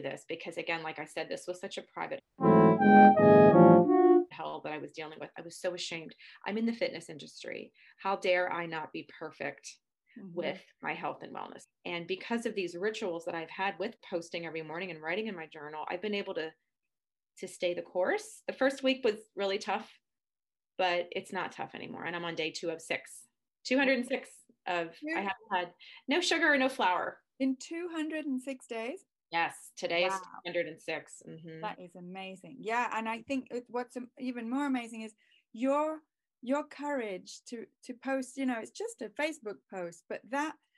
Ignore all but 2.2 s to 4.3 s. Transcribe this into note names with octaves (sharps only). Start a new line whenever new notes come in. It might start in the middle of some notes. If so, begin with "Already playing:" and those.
G#2 E3 F#3 A3 C4 E4
G1 G#3 G5
G1 A2 E3 G#4 D#5 G#5
A2 E3 F3 G3 C#4 D4
D4 F4 F#4